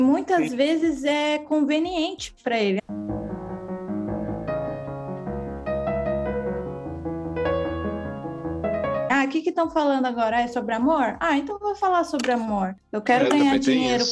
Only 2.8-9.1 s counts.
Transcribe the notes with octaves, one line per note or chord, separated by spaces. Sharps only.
G#2
A1
F#3
F#3
F#3
G#2
A1
A1
C#3 D#5
C#3
C#3
F#3
C#2
C#3
C#2 D#5
C#2 E5
C#2 D#5
C#2 B4
F#3
C#3
E2
E3
E2
B4
E2 C#5
E2
G#3
C#3
E3
E2
G#3 E5
D#5
C#3 C#5
D#5